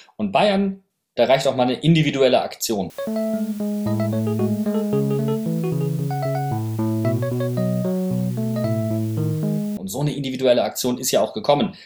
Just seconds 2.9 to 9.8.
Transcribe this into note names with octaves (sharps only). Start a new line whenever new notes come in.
C#5
A3
E5
G#3
G#3
A2 D#5
E5
A3 C#5
G#4
G#3 F#4
G#3
A4
C#3 G#4
G#4
A3
A4
E3
F#4
C#3
G#4
C#3
F#5
C#3 E5
F#5
A2
A2
B2 E5
C#5
B2
C#5
F#3 D#5
F#3
B2
A3
D#5
A2 E5
A2
D#3
G#3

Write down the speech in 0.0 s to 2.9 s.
Und Bayern, da reicht auch mal eine individuelle Aktion.